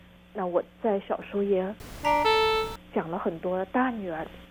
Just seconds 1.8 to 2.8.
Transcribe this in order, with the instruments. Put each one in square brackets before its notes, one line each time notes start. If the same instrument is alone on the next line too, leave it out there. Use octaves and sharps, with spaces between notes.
[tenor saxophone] D4 [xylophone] A#5 B6
[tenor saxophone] A4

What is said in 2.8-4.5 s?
讲了很多大女儿，